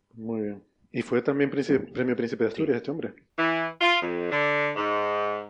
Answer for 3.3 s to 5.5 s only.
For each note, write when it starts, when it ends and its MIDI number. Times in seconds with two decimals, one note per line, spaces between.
3.37 3.67 52
3.81 4.00 65
4.00 4.29 41
4.31 4.71 50
4.76 5.46 44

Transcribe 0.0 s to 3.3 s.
Muy bien. Y fue también príncipe- premio Príncipe de Asturias este hombre,